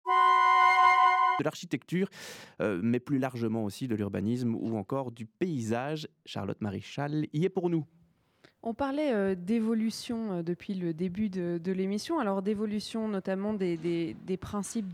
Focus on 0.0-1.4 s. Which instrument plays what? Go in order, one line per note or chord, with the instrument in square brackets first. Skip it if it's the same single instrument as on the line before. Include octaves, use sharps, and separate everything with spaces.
[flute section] F#4 B5 C6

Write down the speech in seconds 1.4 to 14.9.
de l'architecture, mais plus largement aussi de l'urbanisme ou encore du paysage. Charlotte Maréchal y est pour nous. On parlait euh, d'évolution euh, depuis le début de, l'émission, alors d'évolution notamment des, principes